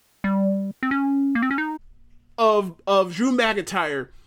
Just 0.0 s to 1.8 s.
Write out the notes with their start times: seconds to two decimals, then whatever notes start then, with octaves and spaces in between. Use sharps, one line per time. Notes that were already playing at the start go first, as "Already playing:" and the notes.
0.24 G3
0.83 C4
0.91 C#4
1.35 A#3
1.42 C4
1.51 C#4
1.58 D#4